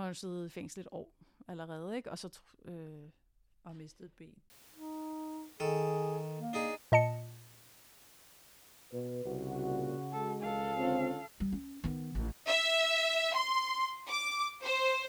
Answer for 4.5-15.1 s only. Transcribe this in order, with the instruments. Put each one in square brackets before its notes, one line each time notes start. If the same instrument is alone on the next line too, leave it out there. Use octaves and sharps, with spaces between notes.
[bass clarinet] D#4
[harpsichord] D#3 A4 [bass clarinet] G#4
[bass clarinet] A#3
[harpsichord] D4 D#4 G#4
[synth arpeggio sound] A#2 D#5 A5 C#7
[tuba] B2 [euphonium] B4
[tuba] C2 [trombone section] C#3 F#4
[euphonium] A#2
[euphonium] G#3 [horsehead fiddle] A4
[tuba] C#2 [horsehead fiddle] A4 F5
[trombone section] D3 C#4 F4 [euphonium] C4
[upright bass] G3
C#4
D#3 B3
A1
[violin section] E5
C6
D6
C5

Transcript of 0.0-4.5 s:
har han siddet i fængsel et år allerede, ikke? Og så, øh, Og mistet et ben.